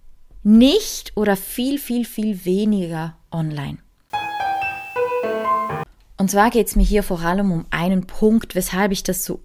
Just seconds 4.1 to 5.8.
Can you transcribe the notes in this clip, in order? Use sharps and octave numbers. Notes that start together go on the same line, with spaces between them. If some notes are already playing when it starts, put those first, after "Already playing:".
G#5
G5
E7
B4
A3
C6
D#2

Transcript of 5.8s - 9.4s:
Und zwar geht es mir hier vor allem um einen Punkt, weshalb ich das so